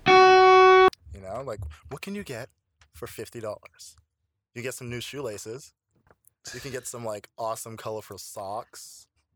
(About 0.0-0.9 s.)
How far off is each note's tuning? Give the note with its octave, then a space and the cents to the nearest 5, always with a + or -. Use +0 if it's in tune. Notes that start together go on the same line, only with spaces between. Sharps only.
F#4 +20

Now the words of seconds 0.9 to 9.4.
You know, like what can you get for fifty dollars? You get some new shoelaces. You can get some like awesome colorful socks.